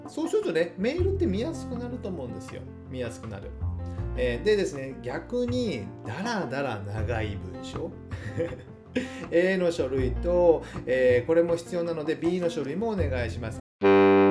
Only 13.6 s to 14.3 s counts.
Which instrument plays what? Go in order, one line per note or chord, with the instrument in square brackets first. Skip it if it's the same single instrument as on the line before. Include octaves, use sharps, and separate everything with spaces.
[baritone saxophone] G2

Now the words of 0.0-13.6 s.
そうするとね、メールって見やすくなると思うんですよ。見やすくなる。えー、でですね、逆に、だらだら長い文章。A の書類と、えー、これも必要なので B の書類もお願いします。